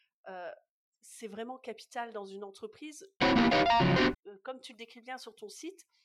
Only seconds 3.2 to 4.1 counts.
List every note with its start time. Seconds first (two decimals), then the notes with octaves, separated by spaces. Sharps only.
3.21 C4 E4 F#4 C5 C#5 F#5
3.36 A#3 B3 E4 G4 A#4 B4
3.51 D#4 G4 B4 C#5 D#5 F5
3.66 F5 A#5
3.80 C#3 F3 F#3
3.96 B3 D4 F#4 G4 C5